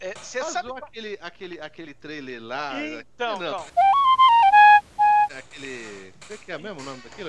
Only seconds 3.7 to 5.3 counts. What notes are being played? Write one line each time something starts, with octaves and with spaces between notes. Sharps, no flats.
F5
G5
C#6
C6
C6
A#5
G5
G#5
G#5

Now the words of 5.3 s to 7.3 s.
é aquele. Como é que é mesmo o nome daquilo?